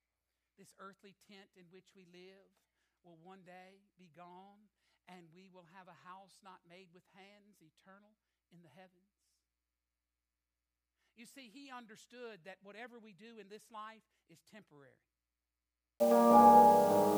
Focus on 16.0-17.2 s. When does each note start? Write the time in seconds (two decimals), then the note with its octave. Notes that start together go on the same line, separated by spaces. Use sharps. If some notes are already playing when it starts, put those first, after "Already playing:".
Already playing: A#2 G3
16.11 A#3
16.29 G2 E3 G3 G#3
16.87 G#2 D#3 G3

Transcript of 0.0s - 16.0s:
This earthly tent in which we live will one day be gone, and we will have a house not made with hands, eternal in the heavens. You see, he understood that whatever we do in this life is temporary.